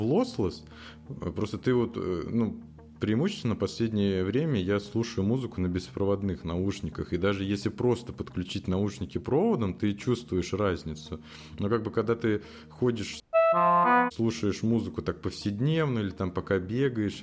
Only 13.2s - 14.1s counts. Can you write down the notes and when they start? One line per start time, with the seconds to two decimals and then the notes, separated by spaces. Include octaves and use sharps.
13.34 E5
13.54 F3
13.85 B3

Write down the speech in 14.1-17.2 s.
слушаешь музыку так повседневно, или там пока бегаешь,